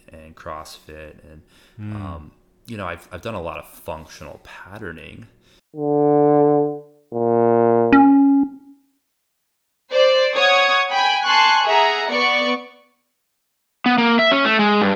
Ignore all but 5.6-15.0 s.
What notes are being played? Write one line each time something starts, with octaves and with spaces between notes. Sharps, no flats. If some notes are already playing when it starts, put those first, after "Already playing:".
D3
A#2
C#4
C5 D5
C#5 F#5 C#6 D#6 G#6
G5 G#5 B5
G#5 A5 C6 C#6 F#6
G#4 E5 F#5 A#5
B3 D5 C#6 C#7
B3
A#3
E5
C#4
A3
G#3
G2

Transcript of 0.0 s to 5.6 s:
and CrossFit and Hmm. um, you know I've I've done a lot of functional patterning,